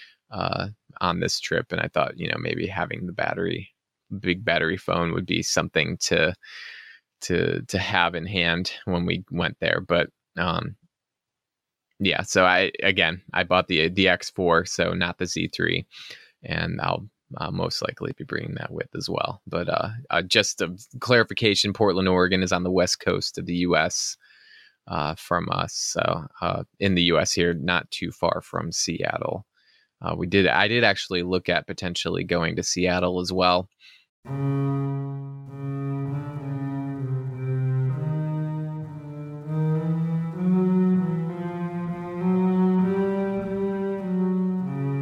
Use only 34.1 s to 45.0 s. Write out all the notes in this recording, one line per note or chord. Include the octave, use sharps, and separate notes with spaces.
C#3
C#3
D3
C#3
C3
C3
D#3
D3
D#3
E3
F#3
E3
F3
F3
F#3
G3
G3
F#3
C#3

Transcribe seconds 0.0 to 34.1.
uh, on this trip, and I thought you know maybe having the battery big battery phone would be something to to to have in hand when we went there. But um, yeah, so I again I bought the the X4, so not the Z3, and I'll most likely be bringing that with as well. But uh, uh, just a clarification: Portland, Oregon, is on the west coast of the U.S. Uh, from us, so uh, in the U.S. here, not too far from Seattle. Uh, we did. I did actually look at potentially going to Seattle as well